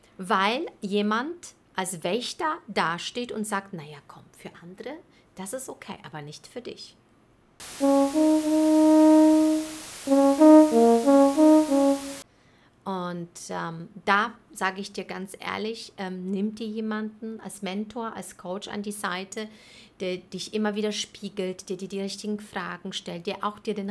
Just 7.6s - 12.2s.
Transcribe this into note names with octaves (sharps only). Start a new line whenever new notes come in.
C#4
D#4
D#4
C#4
D#4
A#3
C#4
D#4
C#4